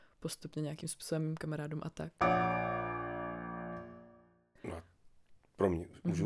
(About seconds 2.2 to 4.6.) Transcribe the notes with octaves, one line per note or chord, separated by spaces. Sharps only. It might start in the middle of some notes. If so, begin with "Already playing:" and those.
A#1 C#5 F#5 D6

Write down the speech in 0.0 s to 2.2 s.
postupně nějakým způsobem mým kamarádům a tak.